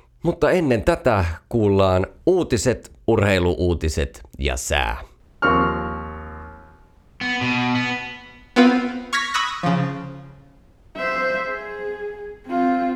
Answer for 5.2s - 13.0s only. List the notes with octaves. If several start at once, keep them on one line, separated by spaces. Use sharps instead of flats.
D#2 F3 C4 A#4 C#6 F6
B3
B2
B3
B3 C4 F4 B4
C#6 F6 G#6 A#6 B6 C#7
B5 C#6 D#6 E6 F#6 A#6
C#3 F3
C5 E5
G#4
C4 F4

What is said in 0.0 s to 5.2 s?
Mutta ennen tätä kuullaan uutiset, urheiluuutiset ja sää.